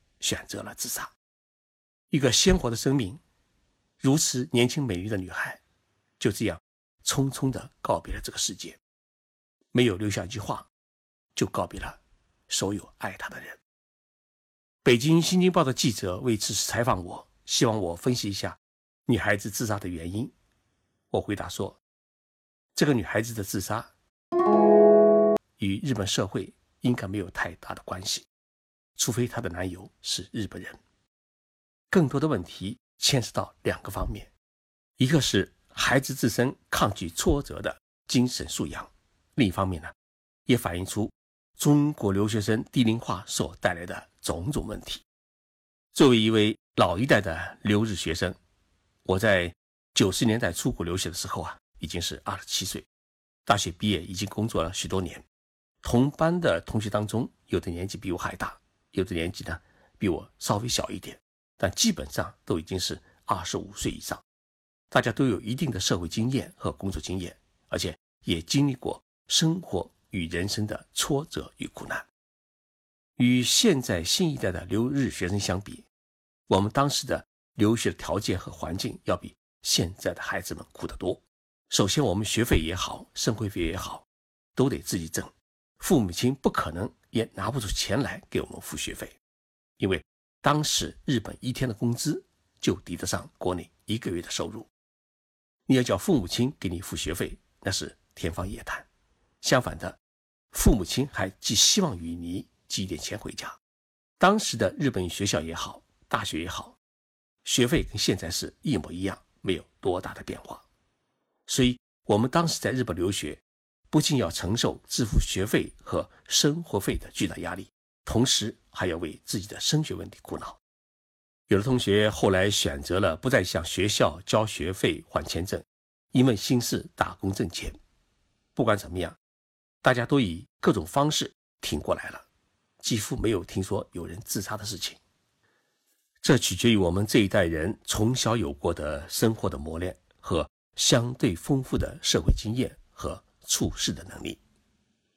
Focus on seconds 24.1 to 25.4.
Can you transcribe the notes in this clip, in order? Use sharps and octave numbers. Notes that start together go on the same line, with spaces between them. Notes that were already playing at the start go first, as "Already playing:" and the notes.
F4
F#4
G#3
E3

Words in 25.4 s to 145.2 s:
与日本社会应该没有太大的关系，除非她的男友是日本人。更多的问题牵涉到两个方面，一个是孩子自身抗拒挫折的精神素养，另一方面呢，也反映出中国留学生低龄化所带来的种种问题。作为一位老一代的留日学生，我在九十年代出国留学的时候啊，已经是二十七岁。大学毕业已经工作了许多年，同班的同学当中，有的年纪比我还大，有的年纪呢比我稍微小一点，但基本上都已经是二十五岁以上。大家都有一定的社会经验和工作经验，而且也经历过生活与人生的挫折与苦难。与现在新一代的留日学生相比，我们当时的留学的条件和环境要比现在的孩子们苦得多。首先，我们学费也好，生活费也好，都得自己挣，父母亲不可能也拿不出钱来给我们付学费，因为当时日本一天的工资就抵得上国内一个月的收入。你要叫父母亲给你付学费，那是天方夜谭。相反的，父母亲还寄希望于你。寄一点钱回家。当时的日本学校也好，大学也好，学费跟现在是一模一样，没有多大的变化。所以，我们当时在日本留学，不仅要承受支付学费和生活费的巨大压力，同时还要为自己的升学问题苦恼。有的同学后来选择了不再向学校交学费换签证，因为心思打工挣钱。不管怎么样，大家都以各种方式挺过来了。几乎没有听说有人自杀的事情，这取决于我们这一代人从小有过的生活的磨练和相对丰富的社会经验和处事的能力。